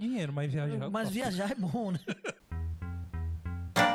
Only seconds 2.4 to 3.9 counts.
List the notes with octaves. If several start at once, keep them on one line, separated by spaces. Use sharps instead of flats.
E2
F2
E2
F2
G3 A#3 D4